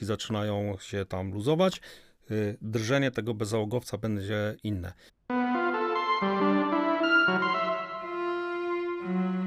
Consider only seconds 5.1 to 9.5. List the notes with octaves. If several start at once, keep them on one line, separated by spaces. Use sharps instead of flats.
B3
F4
A4
C6
G3
D4
E4
F6
F#3
C6
E5
F4
F#3